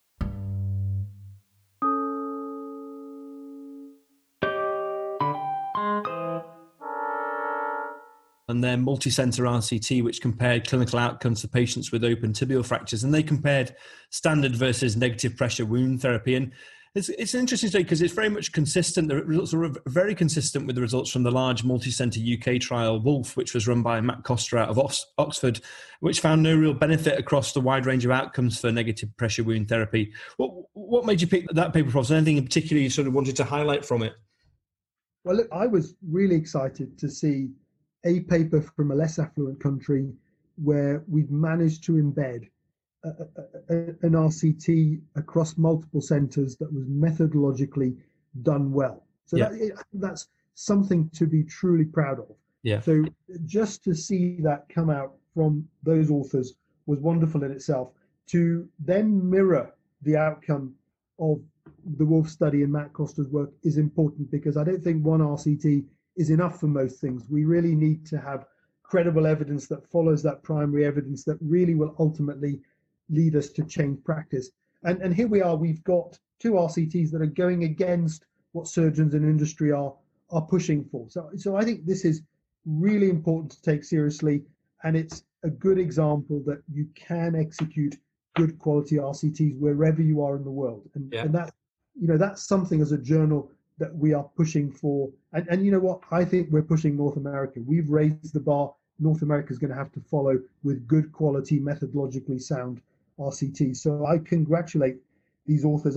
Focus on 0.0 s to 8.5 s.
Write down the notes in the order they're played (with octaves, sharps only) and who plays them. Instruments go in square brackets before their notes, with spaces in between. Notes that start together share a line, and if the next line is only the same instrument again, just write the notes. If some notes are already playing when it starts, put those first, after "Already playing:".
[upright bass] G2
[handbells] C#4 A4 [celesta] D#6
[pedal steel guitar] G4 C#5 D#5 D6 G6
D3 B5
G5
G#3 C6
E3 C5 D#6
[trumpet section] C#4 D4 A4 A#4